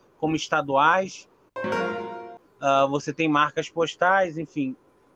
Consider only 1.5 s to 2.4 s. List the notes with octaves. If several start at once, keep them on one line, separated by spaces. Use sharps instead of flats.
C5
F#3
A#4
F4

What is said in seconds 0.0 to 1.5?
como estaduais.